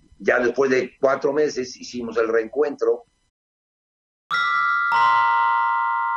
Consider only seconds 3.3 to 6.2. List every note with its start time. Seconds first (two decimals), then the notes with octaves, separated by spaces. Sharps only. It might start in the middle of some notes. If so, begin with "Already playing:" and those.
4.31 D6 E6 F6 B6
4.92 A#5 C6 B6